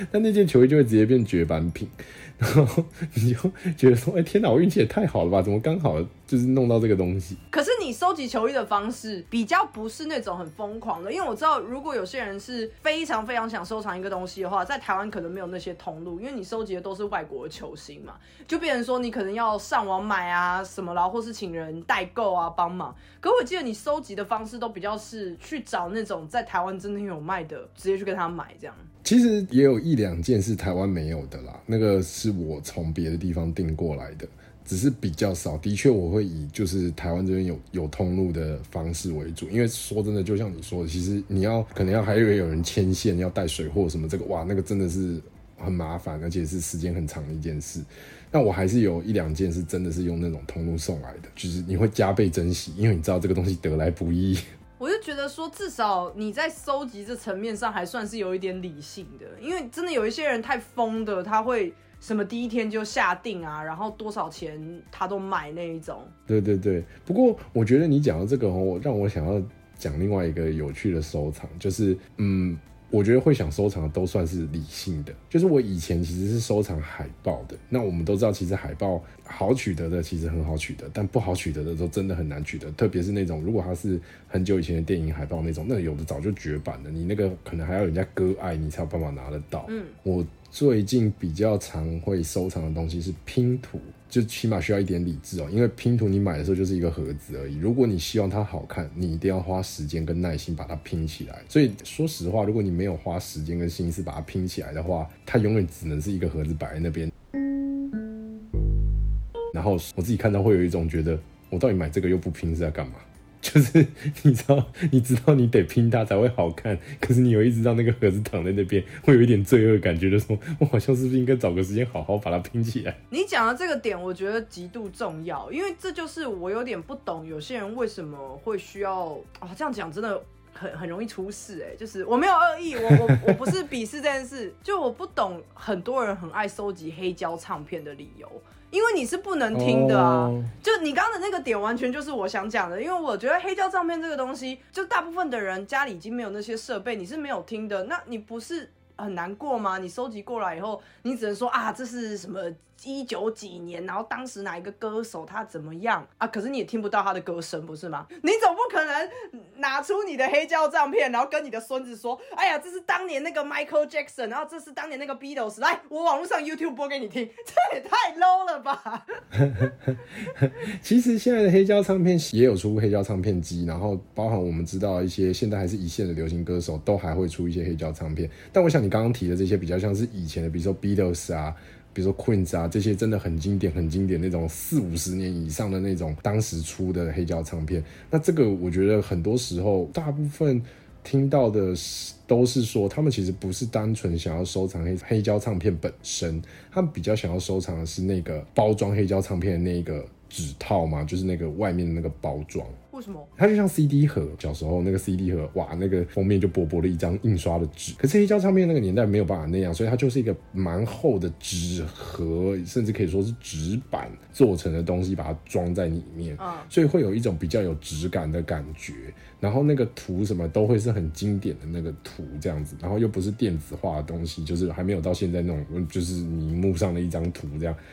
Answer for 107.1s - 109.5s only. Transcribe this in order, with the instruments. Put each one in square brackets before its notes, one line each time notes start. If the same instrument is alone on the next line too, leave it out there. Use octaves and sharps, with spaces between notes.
[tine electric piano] C#4
A3
G#1
A#4